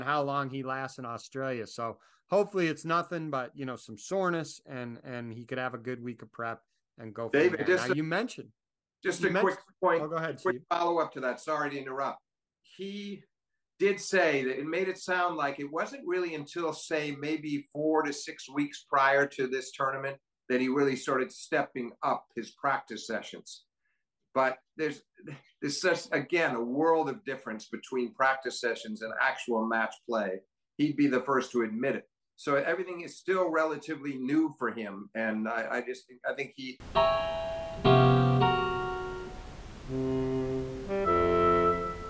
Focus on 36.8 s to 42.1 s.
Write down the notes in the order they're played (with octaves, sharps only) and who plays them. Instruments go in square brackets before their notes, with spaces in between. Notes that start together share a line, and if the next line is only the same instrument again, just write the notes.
[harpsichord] C#5 E5 G5 G#5 A#5 B5
C3 F3 B3 C#4 G4
F#4 A#4
[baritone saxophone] C3
G3
[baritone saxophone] F2 [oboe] E5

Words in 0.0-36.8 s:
how long he lasts in Australia. So hopefully, it's nothing but you know some soreness, and and he could have a good week of prep and go. David, just now, a, you mentioned just you a mentioned, quick point. Oh, go ahead. Quick follow up to that. Sorry to interrupt. He did say that it made it sound like it wasn't really until say maybe four to six weeks prior to this tournament that he really started stepping up his practice sessions. But there's there's such again a world of difference between practice sessions and actual match play. He'd be the first to admit it. So everything is still relatively new for him, and I, I just I think he